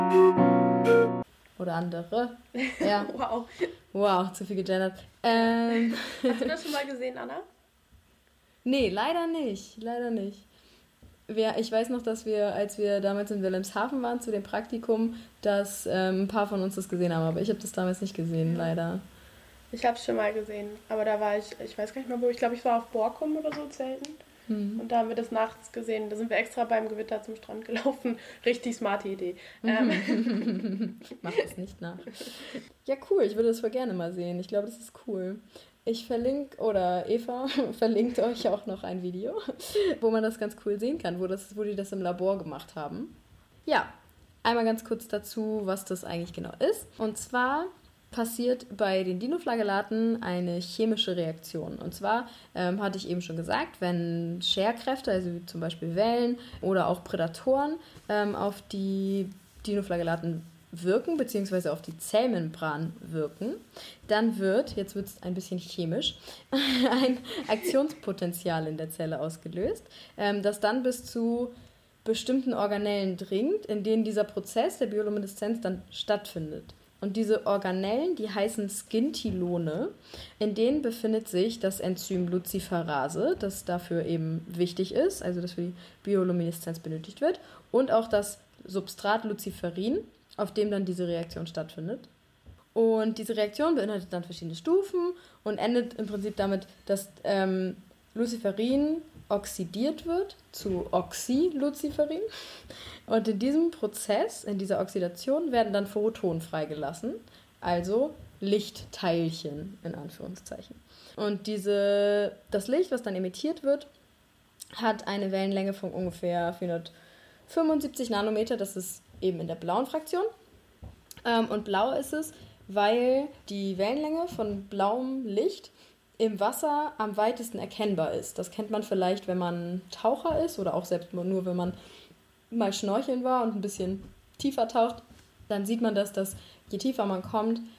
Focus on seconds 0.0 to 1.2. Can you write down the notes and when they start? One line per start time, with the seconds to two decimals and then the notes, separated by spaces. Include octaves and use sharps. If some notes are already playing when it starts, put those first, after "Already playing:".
Already playing: F#3 C#4 F4
0.11 F#4
0.37 B2 F#3 C#4 F4
0.86 A#4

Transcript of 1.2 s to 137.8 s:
oder andere. Ja. wow. Wow, zu viel gegendert. Ähm. Hast du das schon mal gesehen, Anna? Nee, leider nicht. Leider nicht. Wir, ich weiß noch, dass wir, als wir damals in Wilhelmshaven waren zu dem Praktikum, dass ähm, ein paar von uns das gesehen haben, aber ich habe das damals nicht gesehen, leider. Ich habe es schon mal gesehen, aber da war ich, ich weiß gar nicht mehr wo, ich glaube, ich war auf Borkum oder so zelten. Hm. Und da haben wir das nachts gesehen. Da sind wir extra beim Gewitter zum Strand gelaufen. Richtig smarte Idee. Ähm. Mach das nicht nach. Ja, cool. Ich würde das voll gerne mal sehen. Ich glaube, das ist cool. Ich verlinke, oder Eva verlinkt euch auch noch ein Video, wo man das ganz cool sehen kann, wo, das, wo die das im Labor gemacht haben. Ja, einmal ganz kurz dazu, was das eigentlich genau ist. Und zwar passiert bei den Dinoflagellaten eine chemische Reaktion. Und zwar ähm, hatte ich eben schon gesagt, wenn Scherkräfte, also zum Beispiel Wellen oder auch Prädatoren, ähm, auf die Dinoflagellaten wirken, beziehungsweise auf die Zellmembran wirken, dann wird, jetzt wird es ein bisschen chemisch, ein Aktionspotenzial in der Zelle ausgelöst, ähm, das dann bis zu bestimmten Organellen dringt, in denen dieser Prozess der Biolumineszenz dann stattfindet. Und diese Organellen, die heißen Skintilone, in denen befindet sich das Enzym Luciferase, das dafür eben wichtig ist, also das für die Biolumineszenz benötigt wird, und auch das Substrat Luciferin, auf dem dann diese Reaktion stattfindet. Und diese Reaktion beinhaltet dann verschiedene Stufen und endet im Prinzip damit, dass ähm, Luciferin oxidiert wird zu Oxyluciferin. Und in diesem Prozess, in dieser Oxidation, werden dann Photonen freigelassen, also Lichtteilchen in Anführungszeichen. Und diese, das Licht, was dann emittiert wird, hat eine Wellenlänge von ungefähr 475 Nanometer. Das ist eben in der blauen Fraktion. Ähm, und blau ist es, weil die Wellenlänge von blauem Licht im Wasser am weitesten erkennbar ist. Das kennt man vielleicht, wenn man Taucher ist oder auch selbst nur, wenn man mal schnorcheln war und ein bisschen tiefer taucht. Dann sieht man, dass das, je tiefer man kommt,